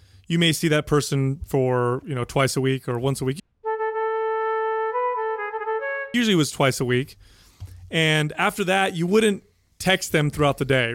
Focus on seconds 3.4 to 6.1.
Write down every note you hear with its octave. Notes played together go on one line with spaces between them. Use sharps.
A4
A4
A4
B4
A4
G#4
A4
G#4
A4
C#5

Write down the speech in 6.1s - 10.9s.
Usually, it was twice a week, and after that, you wouldn't text them throughout the day.